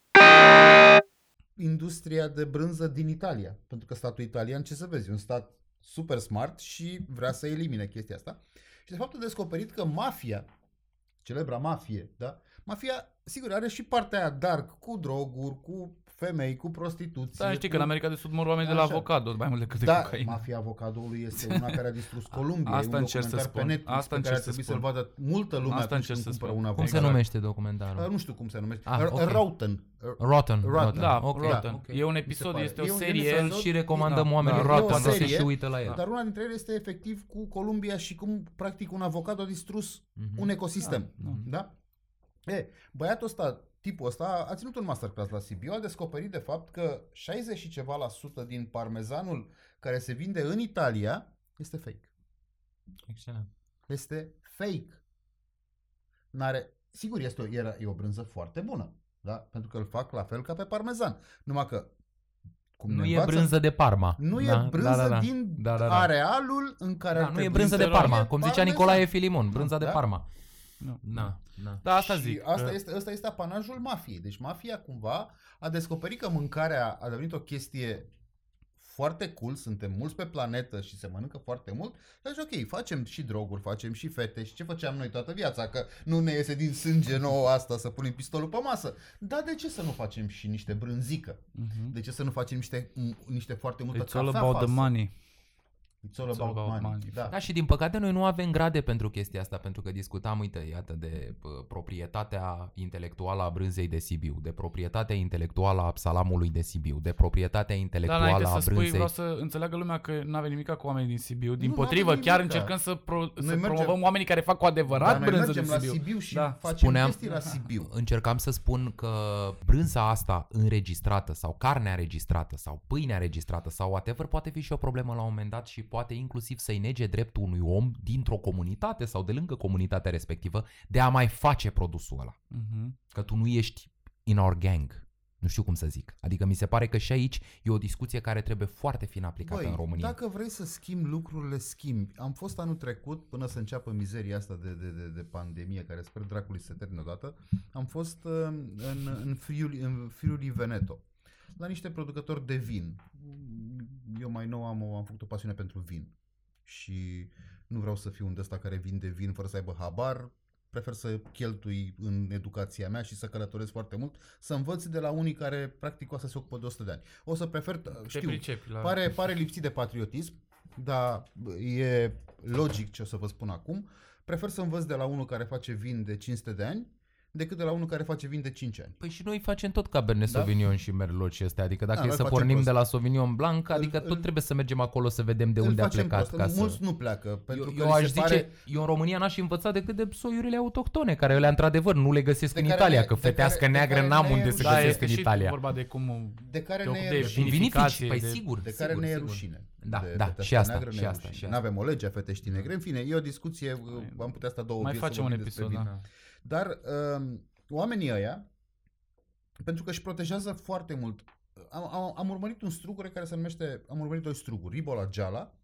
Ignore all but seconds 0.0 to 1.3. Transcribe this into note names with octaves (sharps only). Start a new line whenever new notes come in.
G4 D#5